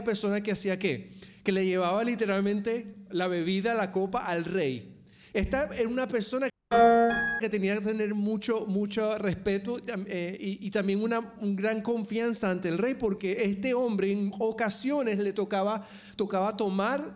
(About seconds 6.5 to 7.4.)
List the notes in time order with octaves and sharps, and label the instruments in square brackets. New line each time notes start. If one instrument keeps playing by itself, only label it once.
[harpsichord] A#3
G#5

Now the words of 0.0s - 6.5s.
persona que hacía qué? Que le llevaba literalmente la bebida, la copa al rey. Esta era una persona